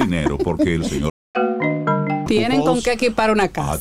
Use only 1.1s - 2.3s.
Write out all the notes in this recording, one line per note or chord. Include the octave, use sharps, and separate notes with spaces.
A3 A#3 F#4 B4 F5 F#5
D#3 D4 D#5
D3 G3 B5
D4 G5